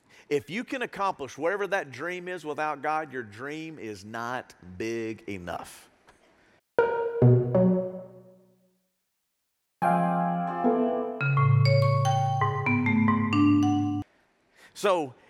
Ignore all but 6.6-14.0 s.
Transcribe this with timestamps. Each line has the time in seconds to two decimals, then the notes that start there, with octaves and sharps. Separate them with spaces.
6.79 A#4
7.22 B2
7.55 F#3
9.82 F3 G#3 C4 D5 F5 G5 G#5
10.47 F4 C5 D5
10.64 E3 B3 A4 B4
11.21 C#3
11.37 A2
11.65 C#5
11.82 C#6
12.05 G5
12.41 G#2
12.66 B3
12.86 A3
13.08 G#2
13.33 D4
13.63 F#5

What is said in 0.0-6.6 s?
If you can accomplish whatever that dream is without God, your dream is not big enough.